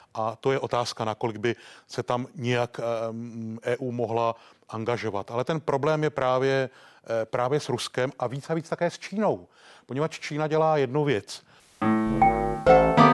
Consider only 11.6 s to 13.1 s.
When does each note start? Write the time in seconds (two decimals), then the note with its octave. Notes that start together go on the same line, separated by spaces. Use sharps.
11.82 A2
12.07 F#1
12.22 G#1 G5
12.66 A1 A3 A4 C5 F#5
12.97 D#3 A#3 B3 G4 D5 D6